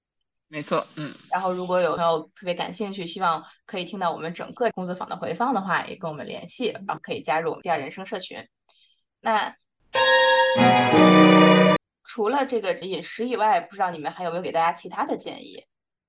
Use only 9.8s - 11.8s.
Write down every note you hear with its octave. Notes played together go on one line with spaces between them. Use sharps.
C5 A#5 G#6
B2 G#4
D#3 F#3 D#4 B4 D5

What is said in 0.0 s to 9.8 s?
没错，嗯，然后如果有朋友特别感兴趣，希望可以听到我们整个工作坊的回放的话，也跟我们联系，然后可以加入我们第二人生社群。那